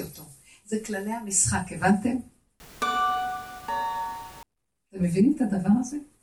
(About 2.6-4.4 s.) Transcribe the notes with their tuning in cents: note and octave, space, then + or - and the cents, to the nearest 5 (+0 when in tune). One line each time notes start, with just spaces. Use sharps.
F#5 +0 D6 +0
C#5 +40 A#5 -20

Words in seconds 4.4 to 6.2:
אתם מבינים את הדבר הזה?